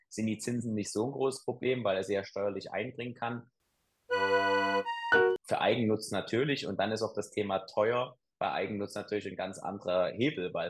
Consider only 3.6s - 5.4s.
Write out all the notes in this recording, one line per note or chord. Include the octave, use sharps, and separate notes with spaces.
G2 B4 F#6
A#5
F#4 A#4 F#6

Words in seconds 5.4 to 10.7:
Für Eigennutz natürlich. Und dann ist auch das Thema teuer bei Eigennutz natürlich ein ganz anderer Hebel, weil